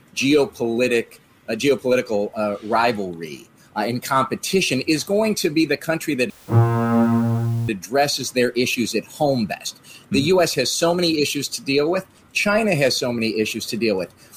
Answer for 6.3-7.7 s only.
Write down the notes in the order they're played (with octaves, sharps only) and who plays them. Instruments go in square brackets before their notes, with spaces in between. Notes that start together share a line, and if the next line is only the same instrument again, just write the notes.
[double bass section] A#2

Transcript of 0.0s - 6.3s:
geopolitic uh, geopolitical uh, rivalry uh, in competition is going to be the country that